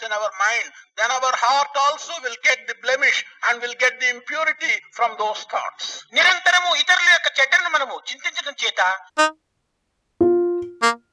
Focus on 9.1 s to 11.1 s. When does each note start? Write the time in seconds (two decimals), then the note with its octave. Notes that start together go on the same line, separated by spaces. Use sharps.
9.18 D#4
10.21 F4
10.82 A#3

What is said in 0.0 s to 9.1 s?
in our mind, then our heart also will get the blemish and will get the impurity from those thoughts. నిరంతరము ఇతరుల యొక్క చెడ్డను మనము చింతించడం చేత